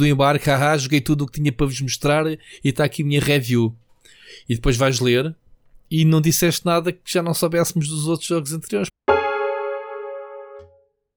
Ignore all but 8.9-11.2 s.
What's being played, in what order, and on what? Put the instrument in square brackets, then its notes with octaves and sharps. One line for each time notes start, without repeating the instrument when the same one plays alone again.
[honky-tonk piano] G#4 A4 C#5 G#5 F6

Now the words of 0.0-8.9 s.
do embarque. Ahá, joguei tudo o que tinha para vos mostrar e está aqui a minha review. E depois vais ler e não disseste nada que já não soubéssemos dos outros jogos anteriores,